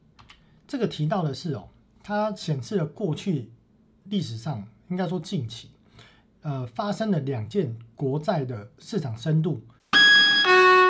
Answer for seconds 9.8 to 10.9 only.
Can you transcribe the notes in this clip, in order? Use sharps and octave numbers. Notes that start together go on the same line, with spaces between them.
G#6
F#4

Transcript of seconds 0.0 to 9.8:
这个提到的是哦，它显示了过去历史上应该说近期，呃，发生了两件国债的市场深度